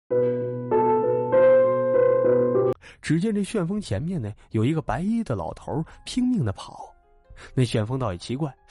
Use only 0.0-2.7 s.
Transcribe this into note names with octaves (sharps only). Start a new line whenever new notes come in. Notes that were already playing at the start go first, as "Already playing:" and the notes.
B2 B4
B2
B2 A4
B2 B4
B2 C5
B2
B2 B4
B2 B4
B2 G4